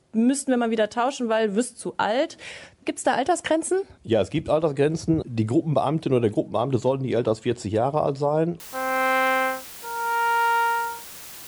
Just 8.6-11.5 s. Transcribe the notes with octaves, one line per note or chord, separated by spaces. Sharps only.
C4
A#4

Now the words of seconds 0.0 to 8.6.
müssten wir mal wieder tauschen, weil wirst zu alt. Gibt es da Altersgrenzen? Ja, es gibt Altersgrenzen. Die Gruppenbeamtin oder der Gruppenbeamte sollten nicht älter als 40 Jahre alt sein.